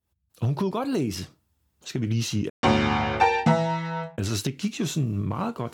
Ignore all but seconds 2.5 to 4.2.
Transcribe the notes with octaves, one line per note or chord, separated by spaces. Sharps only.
G1 D2 A2
A#4 G5 A5
E3 E5 A#5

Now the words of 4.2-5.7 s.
Altså, det gik jo sådan meget godt.